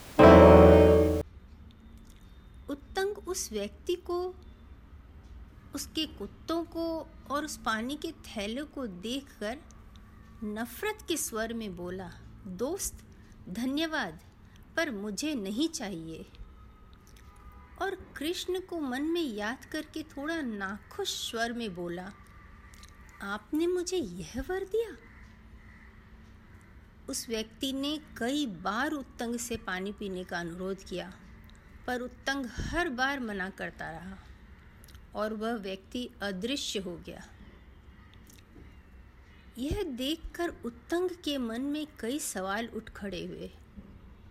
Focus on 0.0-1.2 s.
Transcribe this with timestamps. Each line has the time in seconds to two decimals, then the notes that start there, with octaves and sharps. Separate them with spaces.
0.19 E2 F#3 C4 D#4 E4 A4 D5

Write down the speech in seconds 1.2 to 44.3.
उत्तंग उस व्यक्ति को, उसके कुत्तों को और उस पानी के थैले को देखकर नफरत के स्वर में बोला, दोस्त, धन्यवाद, पर मुझे नहीं चाहिए। और कृष्ण को मन में याद करके थोड़ा नाखुश स्वर में बोला आपने मुझे यह वर दिया? उस व्यक्ति ने कई बार उत्तंग से पानी पीने का अनुरोध किया, पर उत्तंग हर बार मना करता रहा और वह व्यक्ति अदृश्य हो गया। यह देखकर उत्तंग के मन में कई सवाल उठ खड़े हुए।